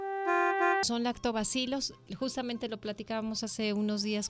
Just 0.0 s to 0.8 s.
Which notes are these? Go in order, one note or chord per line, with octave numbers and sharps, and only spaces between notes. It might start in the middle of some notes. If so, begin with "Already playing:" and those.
Already playing: G4
F4
F4